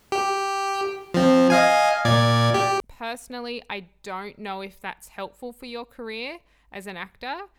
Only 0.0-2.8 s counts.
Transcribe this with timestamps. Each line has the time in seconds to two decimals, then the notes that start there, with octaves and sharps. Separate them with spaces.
0.12 G4
1.14 F3 C4
1.50 D#5 F5 G#5
2.05 A#2 D5 G#6
2.54 G4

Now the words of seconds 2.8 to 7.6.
Personally, I don't know if that's helpful for your career as an actor.